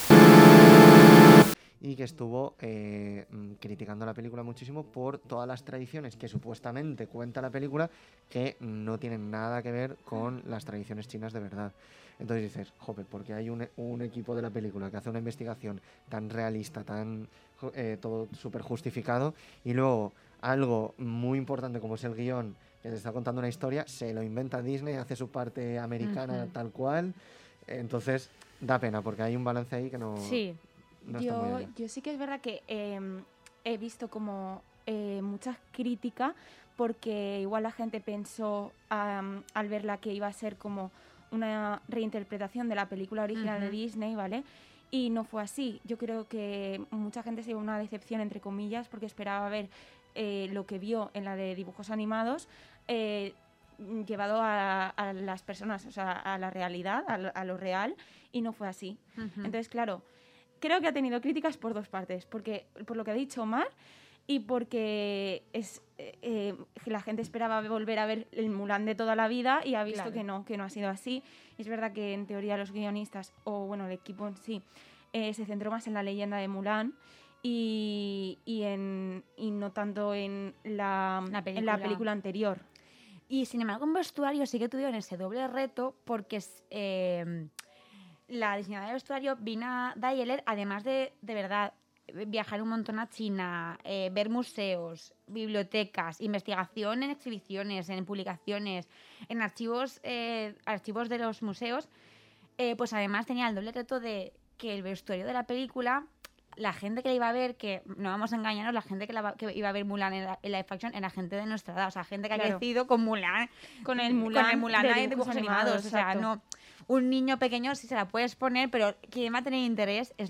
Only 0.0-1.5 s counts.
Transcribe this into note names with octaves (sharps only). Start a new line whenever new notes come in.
D3 E3 F3 G#3 A3